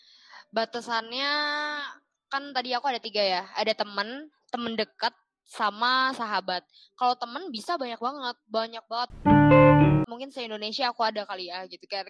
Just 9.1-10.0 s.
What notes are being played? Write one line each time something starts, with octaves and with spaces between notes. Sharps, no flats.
D1 D3 D4
C5
D#3 F#3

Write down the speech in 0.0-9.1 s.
batasannya kan tadi aku ada tiga ya ada temen temen dekat sama sahabat. Kalau temen bisa banyak banget, banyak banget.